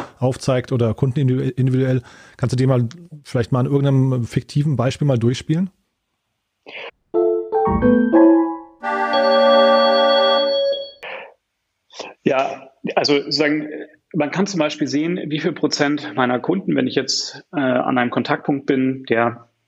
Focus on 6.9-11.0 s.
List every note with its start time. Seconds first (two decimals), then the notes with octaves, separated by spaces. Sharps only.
7.14 F4 A4 E5
7.52 A4 G5
7.65 A1 D#2 A2 G3 A#5 C#6
7.82 A3 B3 A4 B4 G6
8.12 E4 C5 C#5 G#5 A5 B5
8.83 A#3 D4 G4
9.13 C#5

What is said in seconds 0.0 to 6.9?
aufzeigt oder Kunden individuell, kannst du den mal vielleicht mal an irgendeinem fiktiven Beispiel mal durchspielen?